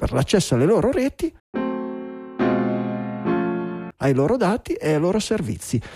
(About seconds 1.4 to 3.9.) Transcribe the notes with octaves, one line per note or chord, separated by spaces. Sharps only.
F#3 A3 C4
B2 G#3 C4 F4
F3 A3 C#4 F4